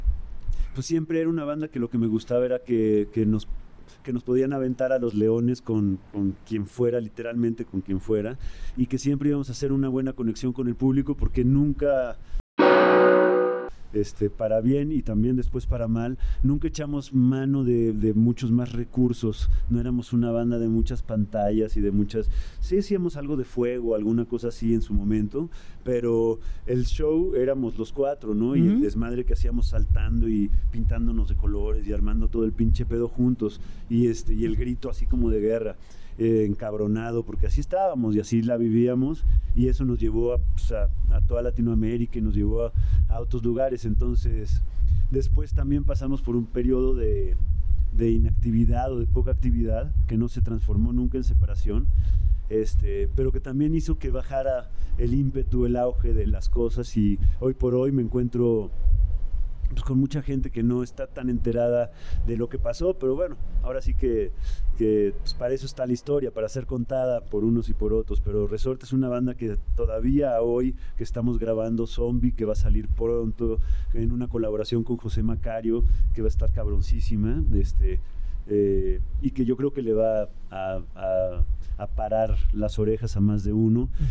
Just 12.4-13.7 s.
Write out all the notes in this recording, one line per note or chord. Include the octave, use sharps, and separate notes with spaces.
D#4 F#4 B4 C#5 G5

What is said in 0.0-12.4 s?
pues siempre era una banda que lo que me gustaba era que, que nos que nos podían aventar a los leones con, con quien fuera, literalmente con quien fuera, y que siempre íbamos a hacer una buena conexión con el público porque nunca,